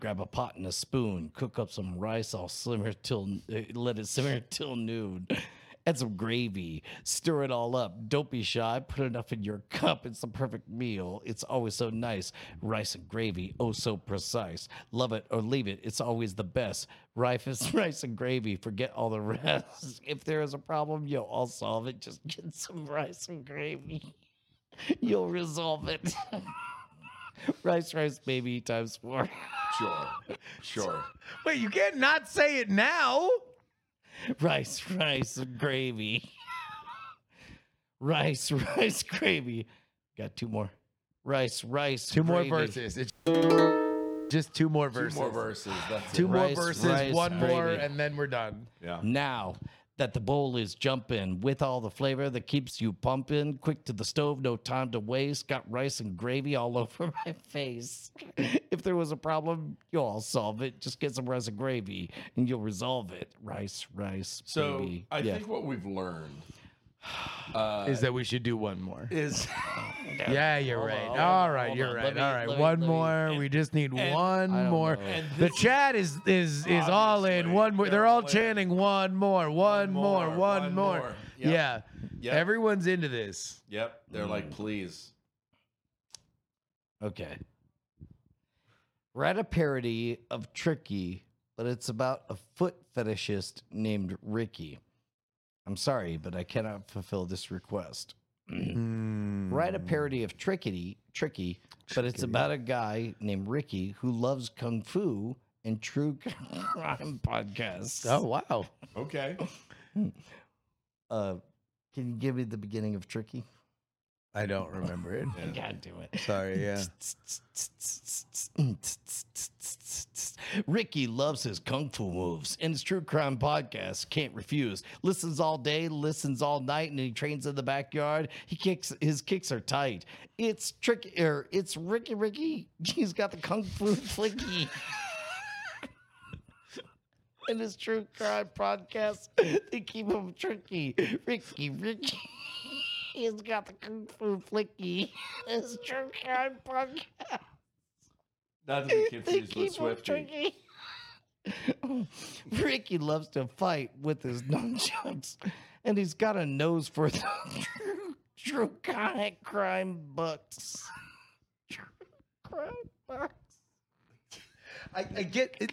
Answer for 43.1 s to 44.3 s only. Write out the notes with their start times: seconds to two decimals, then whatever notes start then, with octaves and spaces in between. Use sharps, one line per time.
43.27 E3
43.34 D4
43.42 E3
43.50 A4
43.58 D#4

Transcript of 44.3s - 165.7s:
just two more verses. Two verses. more verses. That's Two it. more Rice, verses. rice, one more, gravy. and then we're done. Yeah. Now that the bowl is jumping with all the flavor that keeps you pumping, quick to the stove, no time to waste. Got rice and gravy all over my face. if there was a problem, you'll all solve it. Just get some rice and gravy and you'll resolve it. Rice, rice, So gravy. I yeah. think what we've learned uh, Is that we should do one more? is Yeah, you're right. on, hold All on, right, hold you're on. right. Let me- All right, let me- one let me- more. we just need and- one I don't more. know. And The this- chat is is is all in. Obviously, One more. They're all they're all in. chanting one more, one more, more, one one more. more. Yep. Yeah, Yep. everyone's into this. Yep. They're Mm. like, please. Okay. Write a parody of Tricky, but it's about a foot fetishist named Ricky. I'm sorry, but I cannot fulfill this request. Mm. Write a parody of Trickety, Tricky, but it's about a guy named Ricky who loves kung fu and true crime podcasts. Oh wow. Okay. Uh, can you give me the beginning of Tricky? I don't remember it. God do it. Sorry, yeah. Ricky loves his kung fu moves and his true crime podcast. Can't refuse. Listens all day, listens all night, and he trains in the backyard. He kicks. His kicks are tight. It's tricky. Er, it's Ricky. Ricky. He's got the kung fu flicky. and his true crime podcast. They keep him tricky. Ricky. Ricky. He's got the kung fu flicky. His true crime podcast. Not to be They confused with Swifty. tricky. Ricky loves to fight with his nunchucks, and he's got a nose for the true, true crime books. True crime books. I, I get